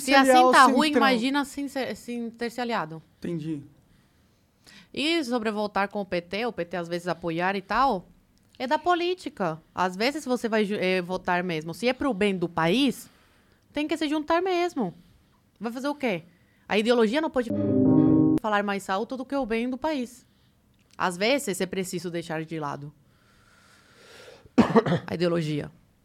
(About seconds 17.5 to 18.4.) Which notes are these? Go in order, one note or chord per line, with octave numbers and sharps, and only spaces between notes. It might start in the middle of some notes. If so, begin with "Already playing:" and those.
Already playing: G#2 D4
C3
D#3
D#3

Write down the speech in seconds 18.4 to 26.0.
falar mais alto do que o bem do país. Às vezes é preciso deixar de lado a ideologia